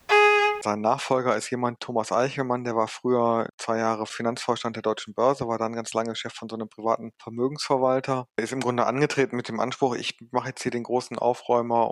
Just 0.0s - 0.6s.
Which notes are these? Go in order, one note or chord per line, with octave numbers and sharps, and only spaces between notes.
G#4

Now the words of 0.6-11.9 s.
Sein Nachfolger ist jemand, Thomas Eichelmann, der war früher zwei Jahre Finanzvorstand der Deutschen Börse, war dann ganz lange Chef von so einem privaten Vermögensverwalter. Er ist im Grunde angetreten mit dem Anspruch, ich mache jetzt hier den großen Aufräumer